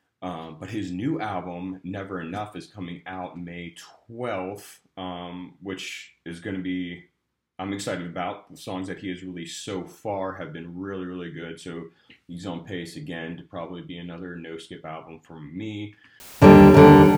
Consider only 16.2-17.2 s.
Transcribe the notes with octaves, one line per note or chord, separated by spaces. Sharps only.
D#2 D3 G3
D#2 D3 G3